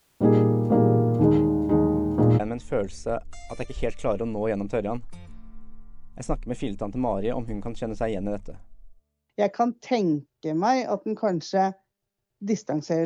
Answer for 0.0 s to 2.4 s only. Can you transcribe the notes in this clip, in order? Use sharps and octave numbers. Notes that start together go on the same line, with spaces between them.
A#2 G3 A#3 D#4 G#4
A#2 G3 A#3 D#4 G#4
D#2 D#3 G#3 D#4
D#2 D#3 G#3 D#4
A#2 G#3 D#4